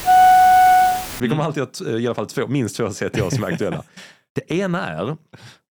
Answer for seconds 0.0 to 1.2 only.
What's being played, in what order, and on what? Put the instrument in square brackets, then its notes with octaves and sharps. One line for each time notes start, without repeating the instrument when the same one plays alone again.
[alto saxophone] F#5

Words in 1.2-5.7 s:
Vi kommer Mm. alltid att eh, i alla fall två, minst två CTA som är aktuella. Det ena är,